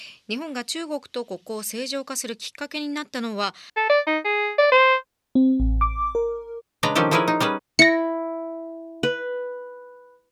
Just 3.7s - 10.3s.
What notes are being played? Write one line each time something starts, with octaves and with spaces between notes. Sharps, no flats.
A4
D5
D#4
G#4
D5
C5
C4
A1
D6
A#4
C#3 G#3 D4 B4 A#5
D#3 F3 C#4 D4 G4 A4
F3 C#4 E4 G#4 A#4 B4
D#4
G3 C#4 G#4 B4
E4 A#6 C#7
B4